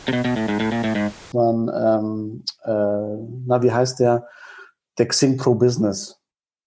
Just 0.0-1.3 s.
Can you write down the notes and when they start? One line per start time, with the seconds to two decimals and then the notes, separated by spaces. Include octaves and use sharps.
0.08 C3
0.13 B2
0.25 B2
0.36 A2
0.48 G#2
0.60 A2
0.72 A#2
0.84 A2
0.95 G#2